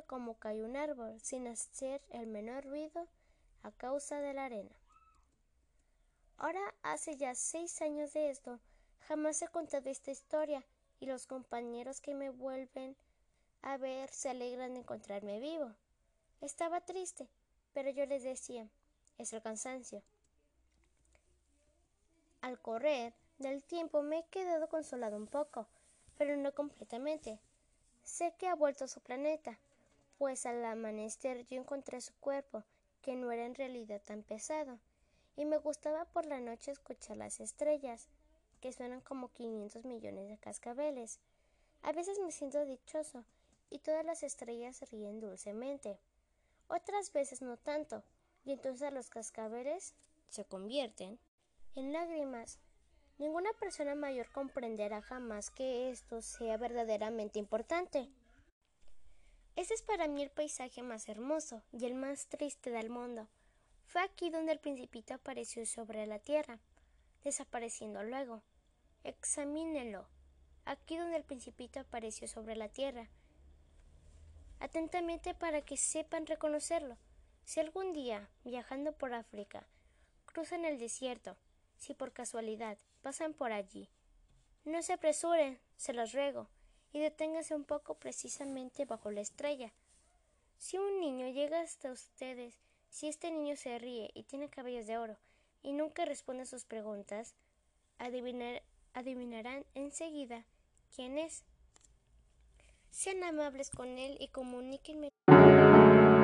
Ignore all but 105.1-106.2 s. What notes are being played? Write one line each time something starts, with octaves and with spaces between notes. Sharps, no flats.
F#2 D3 F#3
G#3
F#3
G#3
F#3 A3